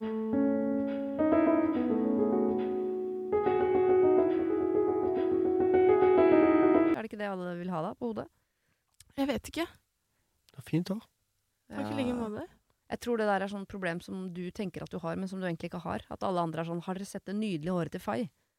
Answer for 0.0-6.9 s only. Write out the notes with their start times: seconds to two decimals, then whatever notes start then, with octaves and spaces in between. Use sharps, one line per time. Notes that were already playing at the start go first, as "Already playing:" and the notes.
Already playing: A3
0.33 C#4
1.19 D#4
1.32 E4
1.47 E4
1.75 B3
1.90 A3
2.03 C#4
2.19 G#4
2.32 F#4
3.32 G#4
3.46 F#4
3.61 F#4
3.75 F#4
3.89 F#4
4.03 D#4
4.18 E4
4.39 F#4
4.50 G#4
4.61 F#4
4.75 G#4
4.88 F#4
5.03 F#4
5.17 E4
5.32 F#4
5.45 F#4
5.60 F#4
5.74 F#4
5.89 G#4
6.02 F#4
6.18 E4
6.32 D#4
6.42 F#4
6.63 F#4
6.74 E4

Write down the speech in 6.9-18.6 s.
Er det ikke det alle vil ha da, på hodet? Jeg vet ikke. Det er Fint hår. Takk i like måte. Jeg tror det der er sånn problem som du tenker at du har, men som du egentlig ikke har. At alle andre er sånn 'Har dere sett det nydelige håret til Fay?'